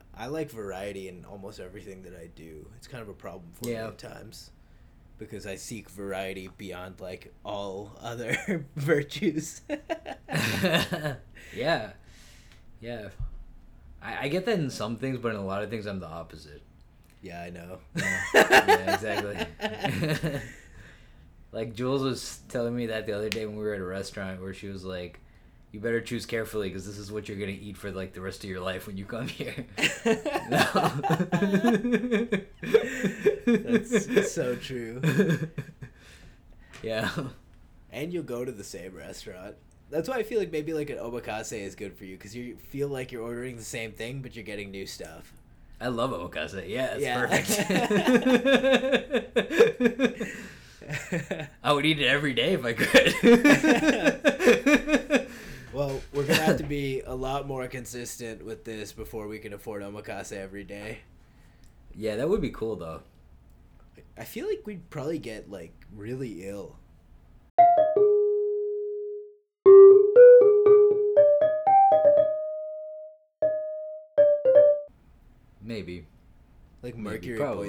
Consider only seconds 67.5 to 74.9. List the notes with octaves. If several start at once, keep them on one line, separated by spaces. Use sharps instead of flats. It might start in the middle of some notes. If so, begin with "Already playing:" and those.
F5
D#5
G#4
G4
G#4
B4
G#4
G#4
G#4
D5
D#5
G5
D#5
D5
D#5
D#5
D5
C5
D5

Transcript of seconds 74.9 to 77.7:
Maybe. like mercury probably.